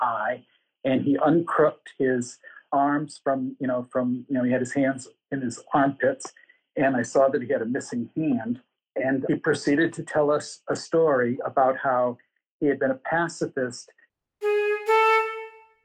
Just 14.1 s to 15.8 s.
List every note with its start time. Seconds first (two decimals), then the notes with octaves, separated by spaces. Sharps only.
14.42 G#4
14.87 A4